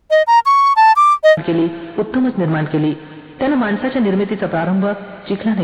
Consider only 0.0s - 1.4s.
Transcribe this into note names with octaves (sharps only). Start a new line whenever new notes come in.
D#5
A#5
C#6
A5
D6
D#5